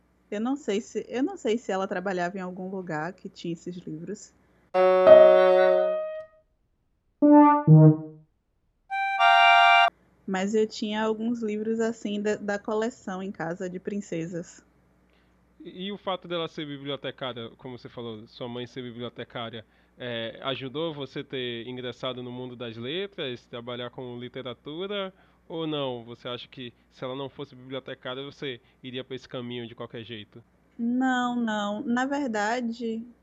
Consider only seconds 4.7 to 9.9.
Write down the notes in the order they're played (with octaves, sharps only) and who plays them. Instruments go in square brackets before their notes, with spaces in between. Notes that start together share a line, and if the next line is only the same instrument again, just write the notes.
[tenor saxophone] F#3
[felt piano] D#5
[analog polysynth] D4
D#3
[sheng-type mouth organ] G5
F5 G5 A#5 D6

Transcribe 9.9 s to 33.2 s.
Mas eu tinha alguns livros assim da, da coleção em casa de princesas. E, o fato dela ser bibliotecária, como você falou, sua mãe ser bibliotecária, é, ajudou você ter ingressado no mundo das letras, trabalhar com literatura? Ou não? Você acha que se ela não fosse bibliotecária, você iria para esse caminho de qualquer jeito? Não, não. Na verdade,